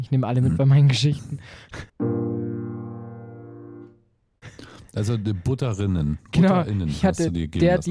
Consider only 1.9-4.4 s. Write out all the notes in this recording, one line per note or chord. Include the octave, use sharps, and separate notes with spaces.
G2 A#2